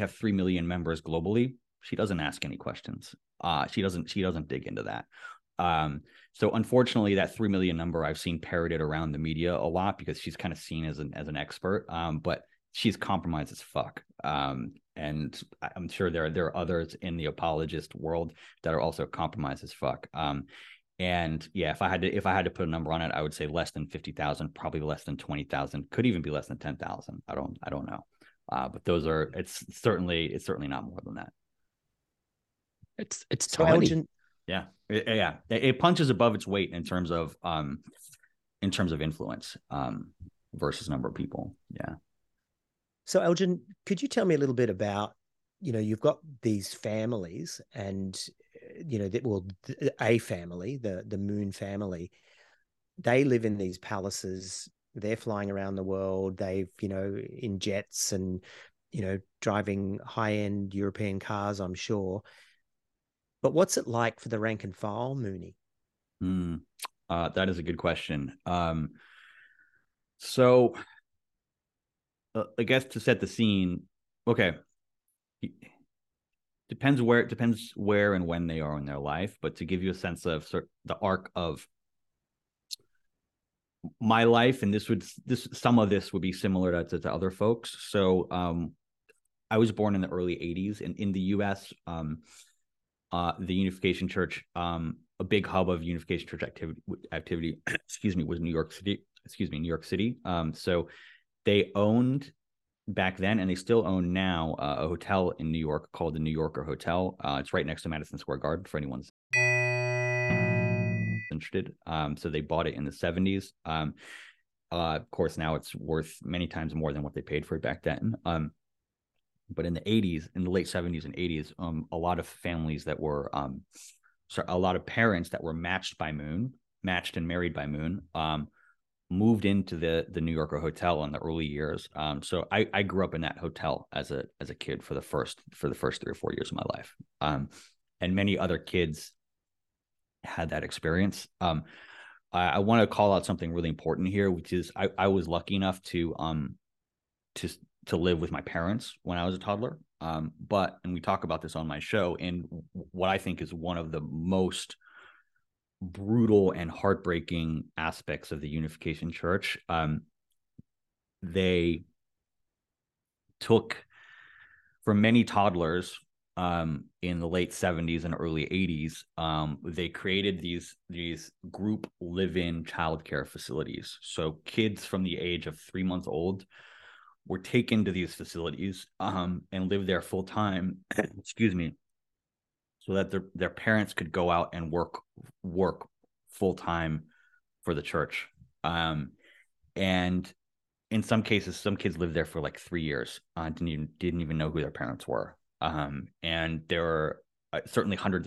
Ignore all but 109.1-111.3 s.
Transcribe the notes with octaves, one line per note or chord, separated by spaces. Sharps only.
B2 B6 D#7
A2 F3 F#3